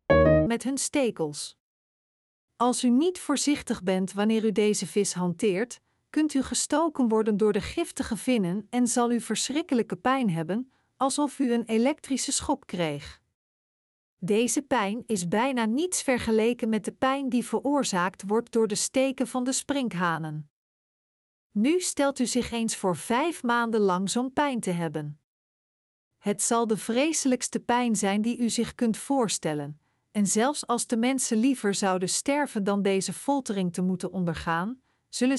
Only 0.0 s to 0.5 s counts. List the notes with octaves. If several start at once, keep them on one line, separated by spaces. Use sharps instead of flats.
D#2 C#5
D#3 D#5